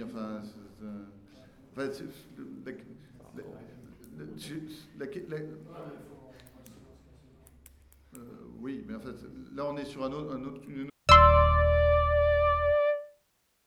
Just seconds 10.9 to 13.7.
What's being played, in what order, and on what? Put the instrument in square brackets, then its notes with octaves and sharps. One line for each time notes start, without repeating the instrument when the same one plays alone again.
[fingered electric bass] D#1 [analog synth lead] D5 [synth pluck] C6 E6